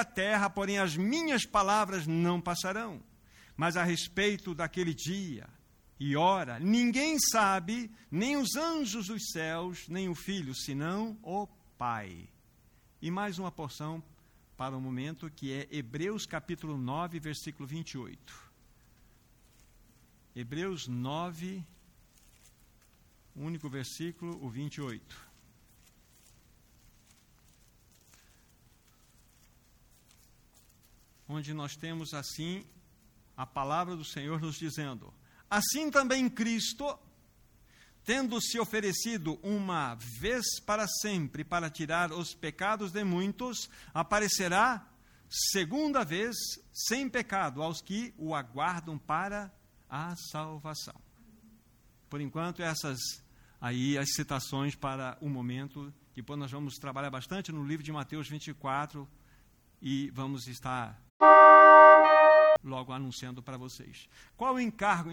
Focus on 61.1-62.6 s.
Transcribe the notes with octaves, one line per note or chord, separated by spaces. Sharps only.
D#4 G4
D#5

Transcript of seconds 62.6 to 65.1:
logo anunciando para vocês. Qual o encargo